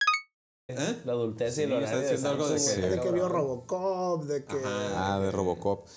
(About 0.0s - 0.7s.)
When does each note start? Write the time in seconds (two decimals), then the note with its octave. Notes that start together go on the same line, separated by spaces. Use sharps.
0.01 G#6
0.07 D#6
0.13 C#7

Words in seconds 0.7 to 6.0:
¿Eh? La adultez y Sí, el horario de algo de que- güey. De que vio. Robocop, de que. Ah, de Robocop.